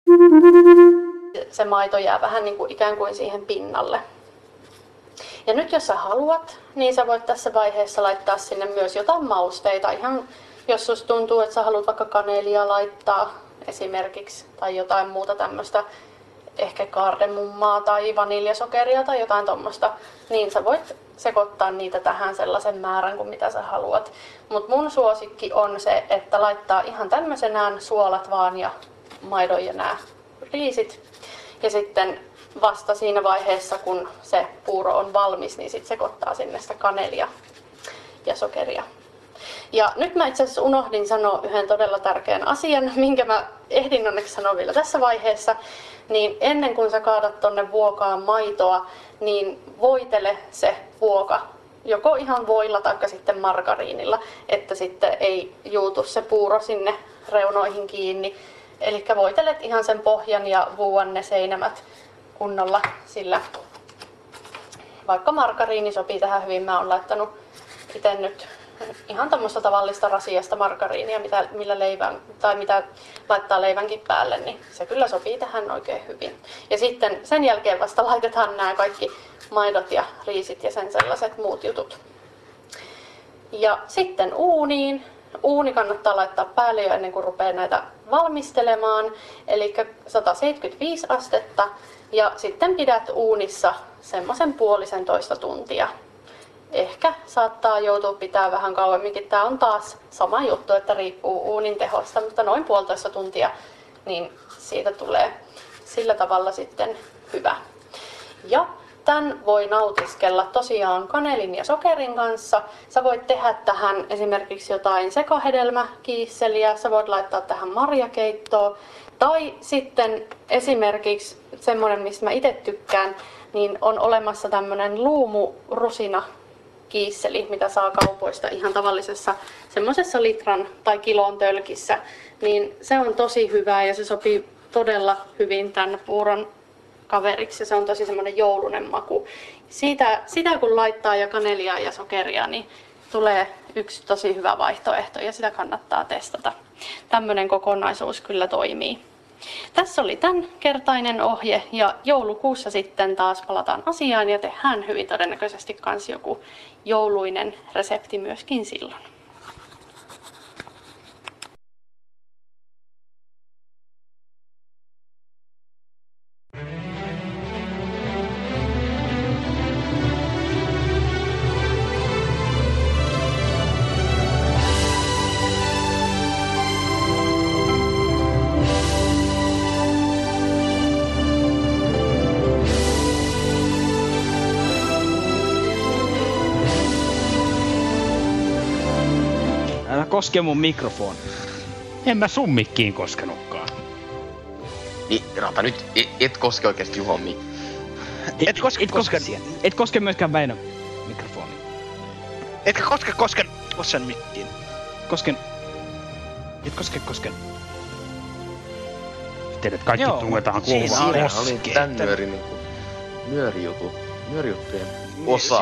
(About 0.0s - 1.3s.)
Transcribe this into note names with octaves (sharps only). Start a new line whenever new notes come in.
F4
F4
D#4
F4
F4
F4
F4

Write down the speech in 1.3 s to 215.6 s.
se maito jää vähän niin kuin ikään kuin siihen pinnalle. Ja nyt jos sä haluat, niin sä voit tässä vaiheessa laittaa sinne myös jotain mausteita. Ihan jos susta tuntuu, että sä haluat vaikka kanelia laittaa esimerkiksi tai jotain muuta tämmöistä, ehkä kardemummaa tai vaniljasokeria tai jotain tuommoista, niin sä voit sekoittaa niitä tähän sellaisen määrän kuin mitä sä haluat. Mutta mun suosikki on se, että laittaa ihan tämmöisenään suolat vaan ja maidon ja nämä riisit. Ja sitten vasta siinä vaiheessa, kun se puuro on valmis, niin sitten sekoittaa sinne sitä kanelia ja sokeria. Ja nyt mä itse asiassa unohdin sanoa yhden todella tärkeän asian, minkä mä ehdin onneksi sanoa vielä tässä vaiheessa. Niin ennen kuin sä kaadat tonne vuokaan maitoa, niin voitele se vuoka joko ihan voilla tai sitten margariinilla, että sitten ei juutu se puuro sinne reunoihin kiinni. Eli voitelet ihan sen pohjan ja vuuan ne seinämät kunnolla, sillä vaikka margariini sopii tähän hyvin, mä oon laittanut itse nyt ihan tämmöistä tavallista rasiasta margariinia, mitä, millä leivän, tai mitä laittaa leivänkin päälle, niin se kyllä sopii tähän oikein hyvin. Ja sitten sen jälkeen vasta laitetaan nämä kaikki maidot ja riisit ja sen sellaiset muut jutut. Ja sitten uuniin. Uuni kannattaa laittaa päälle jo ennen kuin rupeaa näitä valmistelemaan, eli 175 astetta. Ja sitten pidät uunissa semmoisen puolisen toista tuntia ehkä saattaa joutua pitää vähän kauemminkin. Tämä on taas sama juttu, että riippuu uunin tehosta, mutta noin puolitoista tuntia, niin siitä tulee sillä tavalla sitten hyvä. Ja tämän voi nautiskella tosiaan kanelin ja sokerin kanssa. Sä voit tehdä tähän esimerkiksi jotain sekahedelmäkiisseliä, sä voit laittaa tähän marjakeittoa. Tai sitten esimerkiksi semmoinen, mistä mä itse tykkään, niin on olemassa tämmöinen luumurusina kiisseli, mitä saa kaupoista ihan tavallisessa semmoisessa litran tai kilon tölkissä, niin se on tosi hyvää ja se sopii todella hyvin tämän puuron kaveriksi ja se on tosi semmoinen joulunen maku. Siitä, sitä kun laittaa ja kanelia ja sokeria, niin tulee yksi tosi hyvä vaihtoehto ja sitä kannattaa testata. Tämmöinen kokonaisuus kyllä toimii. Tässä oli tämän kertainen ohje ja joulukuussa sitten taas palataan asiaan ja tehdään hyvin todennäköisesti kans joku jouluinen resepti myöskin silloin. Koske mun mikrofoni. En mä sun mikkiin koskenutkaan. Niin, Rata, nyt et, et koske oikeesti Juhon mi. Et koske, et koske, et koske myöskään Väinö mikrofoni. Etkä koske kosken sen mikkiin. Kosken. Et koske kosken. Tiedät, kaikki Joo, tungetaan kuuluvaan Siinä oli tän nyörin niinku, nyörijutu, nyörijuttujen Niin, osalta.